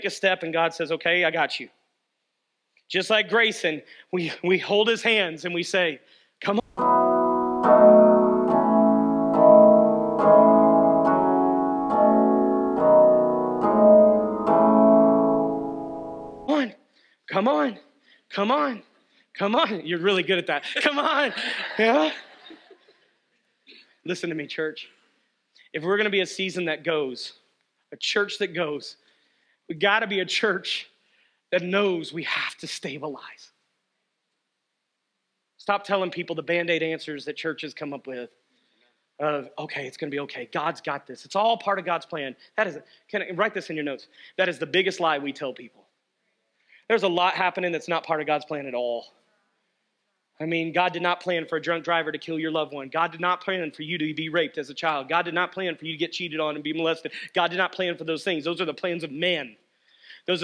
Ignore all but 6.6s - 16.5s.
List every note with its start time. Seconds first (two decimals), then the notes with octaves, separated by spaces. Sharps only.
6.77 F#3 B3 E4
7.63 B2 F#3 A3 D#4
8.48 E3 A3 C#4
9.33 D#3 A3 E4
10.19 A2 E3 G#3 C#4
11.05 F#3 C#4 F#4
11.90 B2 A3 C#4
12.76 D#3 F#3 B3
13.61 A2 G#3 D#4
14.47 C#3 E3 A3